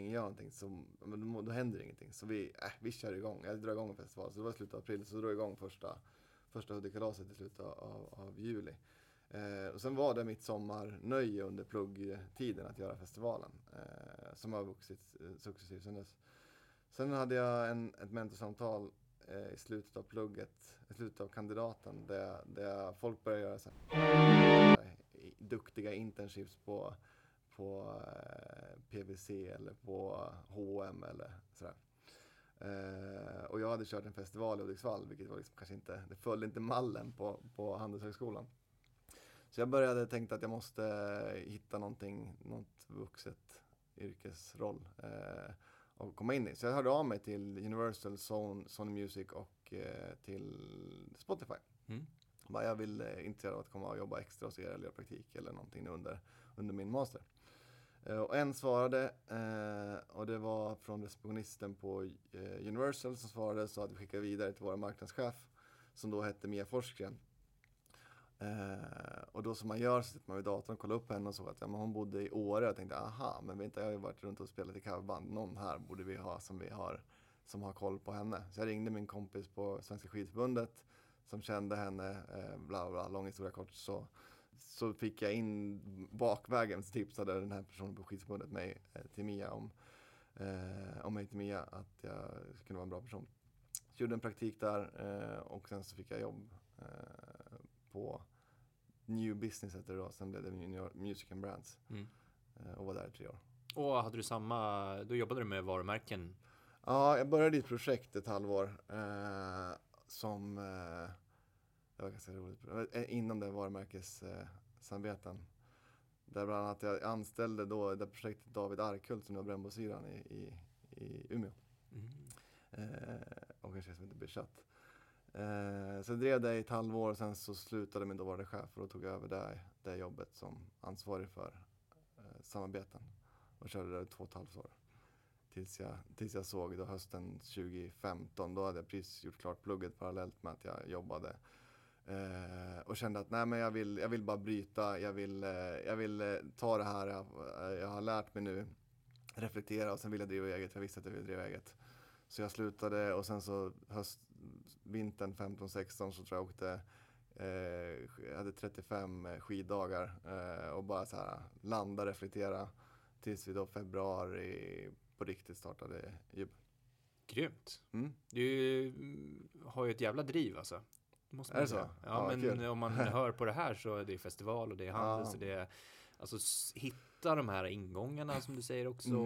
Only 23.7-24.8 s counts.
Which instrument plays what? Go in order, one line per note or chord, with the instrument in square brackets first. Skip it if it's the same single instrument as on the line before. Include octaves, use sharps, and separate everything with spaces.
[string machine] D#3 [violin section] D4 F#4 A#4 D5
[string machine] G#3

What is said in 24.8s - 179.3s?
här duktiga internships på på eh, PVC eller på H&M eller sådär. Eh, och jag hade kört en festival i Hudiksvall, vilket var liksom kanske inte, det följde inte mallen på, på Handelshögskolan. Så jag började tänka att jag måste hitta någonting, något vuxet yrkesroll eh, och komma in i. Så jag hörde av mig till Universal, Sony, Sony Music och eh, till Spotify. Mm. Bara, jag vill eh, intresserad av att komma och jobba extra hos er eller göra praktik eller någonting under, under min master. Eh, och en svarade eh, och det var från receptionisten på eh, Universal som svarade så att vi skickade vidare till vår marknadschef som då hette Mia Forsgren. Eh, och då som man gör så sitter man vid datorn och kollar upp henne och såg att ja, men hon bodde i Åre. Jag tänkte aha, men vänta jag har ju varit runt och spelat i coverband. Någon här borde vi ha som vi har som har koll på henne. Så jag ringde min kompis på Svenska skidförbundet som kände henne, eh, bla bla, lång historia kort så så fick jag in bakvägen så tipsade den här personen på skidförbundet mig eh, till Mia om, eh, om mig till Mia att jag kunde vara en bra person. Så gjorde en praktik där eh, och sen så fick jag jobb eh, på New Business heter det då, sen blev det Music and Brands mm. Eh, och var där i tre år. Och hade du samma, då jobbade du med varumärken? Ja, jag började i ett projekt ett halvår eh, som det var ganska roligt. Eh, inom det varumärkessamarbeten. Där bland annat jag anställde då det projektet David Arkult som var brännbollsyran i, i, i Umeå. Mm. Eh, och en tjej som heter Bichat. Eh, så jag drev det i ett halvår och sen så slutade min dåvarande chef och då tog jag över det, det jobbet som ansvarig för eh, samarbeten. Och körde det i två och ett halvt år. Tills jag, tills jag såg då hösten 2015, då hade jag precis gjort klart plugget parallellt med att jag jobbade Eh, och kände att nej men jag vill, jag vill bara bryta, jag vill, eh, jag vill eh, ta det här jag, jag, har lärt mig nu, reflektera och sen vill jag driva eget, jag visste att jag ville driva eget. Så jag slutade och sen så höst, vintern 15-16 så tror jag åkte eh, jag hade 35 skiddagar eh, och bara så här landa, reflektera tills vi då februari på riktigt startade Jub. Grymt. Mm. Du har ju ett jävla driv alltså. Det måste Är man det så? säga. Ja, Ja, men kul. om man hör på det här så är det festival och det är handel. Ja. Så det är, alltså hitta de här ingångarna som du säger också Mm.